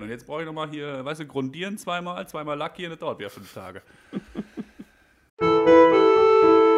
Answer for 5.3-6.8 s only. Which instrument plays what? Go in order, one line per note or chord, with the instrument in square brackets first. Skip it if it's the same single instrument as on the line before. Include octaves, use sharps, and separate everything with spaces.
[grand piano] E3 [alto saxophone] A4
[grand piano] E4 [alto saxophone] B4
[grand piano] G4 [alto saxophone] A4
[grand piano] G4
E4